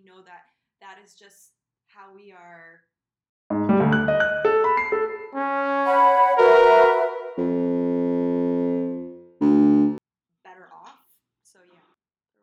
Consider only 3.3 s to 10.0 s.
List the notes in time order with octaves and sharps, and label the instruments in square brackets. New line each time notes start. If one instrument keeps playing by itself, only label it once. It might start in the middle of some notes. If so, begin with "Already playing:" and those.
[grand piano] G#2
G3
D2
F#6
D#5
F#6
A4
B5
C7
A4
[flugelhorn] C#4
[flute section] C#5 F#5 B5
[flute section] F#4 B4 E5 [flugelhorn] A#4
[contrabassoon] F2
D2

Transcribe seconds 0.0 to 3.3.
know that that is just how we are